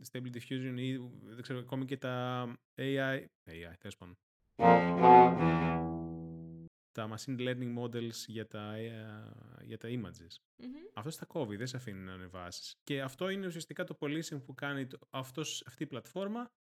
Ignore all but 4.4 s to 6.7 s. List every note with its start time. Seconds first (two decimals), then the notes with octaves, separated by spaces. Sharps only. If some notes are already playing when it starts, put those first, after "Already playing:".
4.60 F2 A#2 F3
4.98 F2 B2 F3
5.37 E2 E3